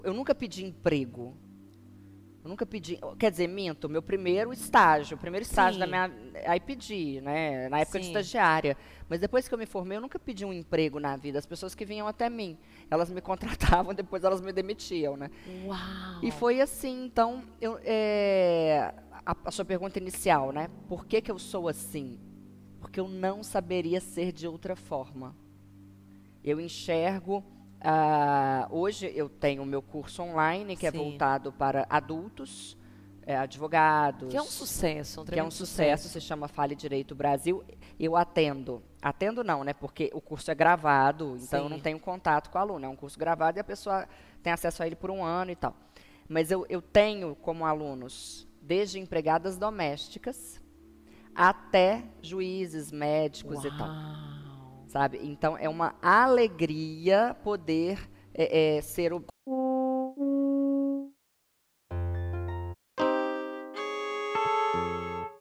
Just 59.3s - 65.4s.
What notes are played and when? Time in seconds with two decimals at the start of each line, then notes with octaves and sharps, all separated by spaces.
59.48 C4
60.19 C#4
61.91 F2
62.14 A6
62.33 F4
62.48 A#5
62.98 C4 D#4 G4 C5
63.74 G#4 C#5
64.35 A4
64.74 F2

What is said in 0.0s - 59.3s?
Eu nunca pedi emprego. Eu nunca pedi. Quer dizer, minto, meu primeiro estágio, o primeiro estágio Sim. da minha. Aí pedi, né? Na época de Sim. estagiária. Mas depois que eu me formei, eu nunca pedi um emprego na vida. As pessoas que vinham até mim, elas me contratavam, depois elas me demitiam, né? Uau. E foi assim, então, eu, é, a, a sua pergunta inicial, né? Por que, que eu sou assim? Porque eu não saberia ser de outra forma. Eu enxergo. ah, hoje eu tenho o meu curso online, que é Sim. voltado para adultos, é, advogados. Que é um sucesso, um que é um tremendo sucesso, se chama Fale Direito Brasil. Eu atendo. Atendo não, né? Porque o curso é gravado, então eu Sim. não tenho contato com o aluno. É um curso gravado e a pessoa tem acesso a ele por um ano e tal. Mas eu, eu tenho como alunos desde empregadas domésticas até juízes, médicos e tal. Uau. Sabe? Então é uma alegria poder é, é, ser o.